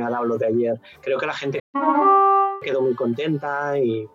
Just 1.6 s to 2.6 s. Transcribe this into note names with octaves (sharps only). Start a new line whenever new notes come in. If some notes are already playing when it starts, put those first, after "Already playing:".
C#4
D#4
C#4
D4
G4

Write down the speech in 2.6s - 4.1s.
quedó muy contenta y